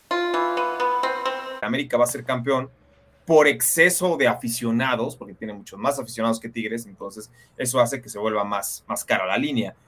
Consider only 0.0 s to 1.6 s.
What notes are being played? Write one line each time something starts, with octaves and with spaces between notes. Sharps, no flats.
F4
E3
B3
B3
C4
C4